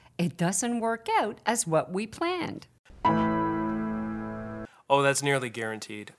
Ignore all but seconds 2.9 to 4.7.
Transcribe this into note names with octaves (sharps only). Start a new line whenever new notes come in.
A2 E3 B5